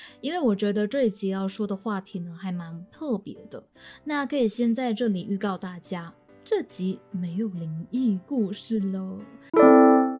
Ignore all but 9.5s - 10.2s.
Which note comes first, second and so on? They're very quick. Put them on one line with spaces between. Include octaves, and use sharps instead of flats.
E4 A4 D5 C4